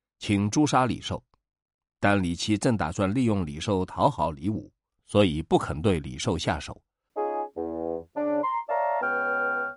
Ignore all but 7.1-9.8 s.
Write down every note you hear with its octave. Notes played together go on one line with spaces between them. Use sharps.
C#4 D#4 F4 G#4
E2
C#3 D4
A#5 C6
C#5 D5 E5 F5 A5 A#5
C#2 B3 C#5 G5 F6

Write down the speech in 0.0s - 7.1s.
请诛杀李寿。但李七正打算利用李寿讨好李武，所以不肯对李寿下手，